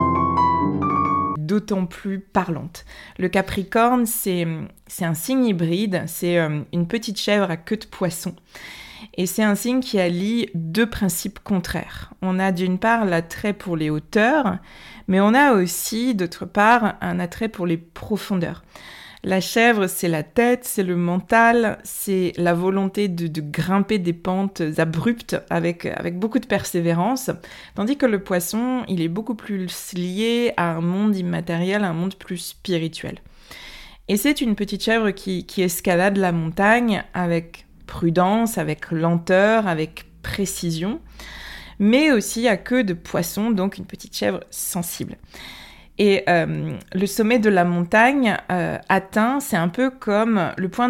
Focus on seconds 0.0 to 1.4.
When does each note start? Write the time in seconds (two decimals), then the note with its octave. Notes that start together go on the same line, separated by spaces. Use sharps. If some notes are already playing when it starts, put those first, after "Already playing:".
Already playing: F2 C3 E3 C6
0.15 C#6
0.37 B5
0.60 F#2 D3 G3
0.82 D6
0.90 C#6
0.96 D6
1.05 C#6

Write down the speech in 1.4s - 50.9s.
d'autant plus parlante. Le Capricorne, c'est un signe hybride, c'est euh, une petite chèvre à queue de poisson. Et c'est un signe qui allie deux principes contraires. On a d'une part l'attrait pour les hauteurs, mais on a aussi d'autre part un attrait pour les profondeurs. La chèvre, c'est la tête, c'est le mental, c'est la volonté de, grimper des pentes abruptes avec, avec beaucoup de persévérance, tandis que le poisson, il est beaucoup plus lié à un monde immatériel, à un monde plus spirituel. Et c'est une petite chèvre qui, qui escalade la montagne avec prudence, avec lenteur, avec précision, mais aussi à queue de poisson, donc une petite chèvre sensible. Et euh, le sommet de la montagne euh, atteint, c'est un peu comme le point